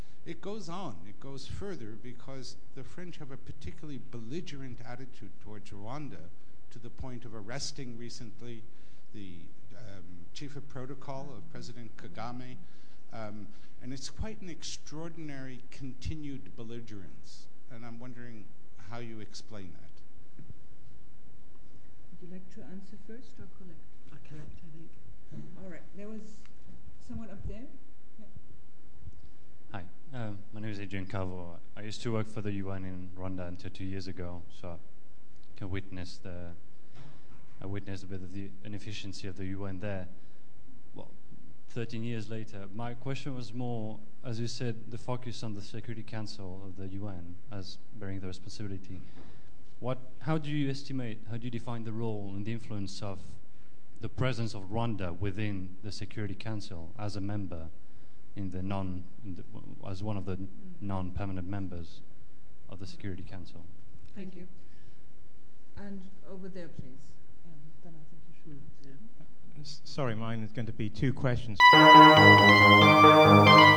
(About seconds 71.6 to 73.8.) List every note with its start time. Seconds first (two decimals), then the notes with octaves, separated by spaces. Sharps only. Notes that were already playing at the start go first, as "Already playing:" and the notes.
Already playing: B5
71.73 D#3
71.94 D#3
72.17 G#2 B5
72.38 G#2 B5
72.49 C6
72.60 G#2
72.81 D#3 D6
73.03 D#3
73.25 G#2
73.46 D#3 C6
73.58 B5